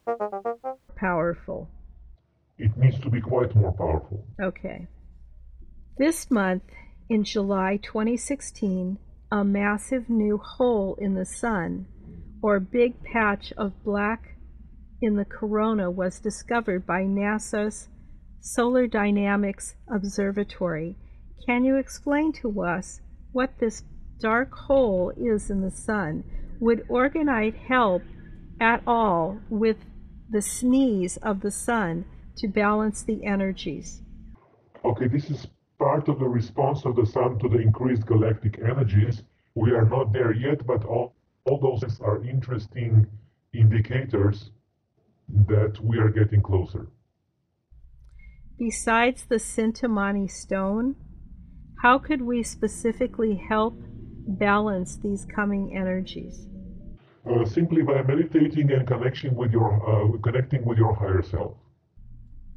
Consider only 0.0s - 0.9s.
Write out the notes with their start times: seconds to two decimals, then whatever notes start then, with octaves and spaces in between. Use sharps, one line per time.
0.07 A#3
0.20 G#3
0.32 G3
0.45 A#3
0.64 C4